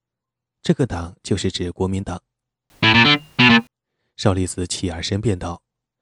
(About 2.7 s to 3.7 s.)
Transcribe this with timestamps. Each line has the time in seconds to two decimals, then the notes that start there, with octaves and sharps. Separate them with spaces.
2.83 A2
2.94 A#2
3.05 D3
3.40 B2
3.50 A#2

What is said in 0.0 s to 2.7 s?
这个党就是指国民党。”